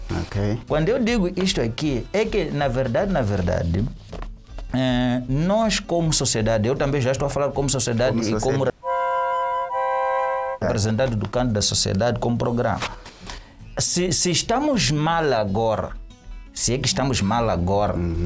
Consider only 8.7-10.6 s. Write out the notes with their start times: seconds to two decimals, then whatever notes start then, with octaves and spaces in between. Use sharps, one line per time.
8.83 C5 F5 B5
9.69 C5 E5 G5 B5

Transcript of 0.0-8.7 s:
Ok. Quando eu digo isto aqui, é que na verdade, na verdade, eh, nós como sociedade, eu também já estou a falar como sociedade Como e como sociedade.